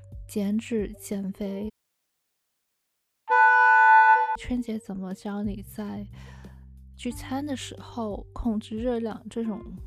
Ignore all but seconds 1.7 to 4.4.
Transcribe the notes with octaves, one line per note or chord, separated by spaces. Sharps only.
B4 A5